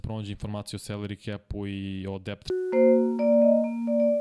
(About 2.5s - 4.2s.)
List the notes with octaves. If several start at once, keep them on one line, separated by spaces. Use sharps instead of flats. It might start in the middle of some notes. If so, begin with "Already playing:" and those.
Already playing: F#4
A#3 C5
A#3 D5
D5
D#5
A#3
D5
D5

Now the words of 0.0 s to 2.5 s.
pronađe informacije o salary capu i o depth